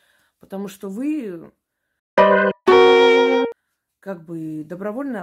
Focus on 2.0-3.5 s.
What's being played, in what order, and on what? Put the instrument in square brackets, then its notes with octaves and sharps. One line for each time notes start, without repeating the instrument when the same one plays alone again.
[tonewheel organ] G3 B4 C5 [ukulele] D5 D#5 B5
[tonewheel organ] C4 [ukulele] F#4 [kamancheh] A#4